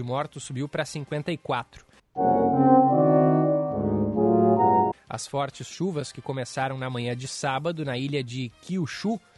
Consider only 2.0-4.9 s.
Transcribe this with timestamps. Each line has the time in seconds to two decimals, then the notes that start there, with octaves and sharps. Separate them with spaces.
2.17 F#1 C2 F2 C#4 A#4 F#5
2.53 C#3 C4
2.91 D#3 C4 D#4 E4 F#4 D5
3.72 D2 G#2
4.16 A2 F#3 F4 G#4
4.57 G2 B2 F#5 A#5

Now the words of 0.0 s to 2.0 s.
mortos subiu para 54.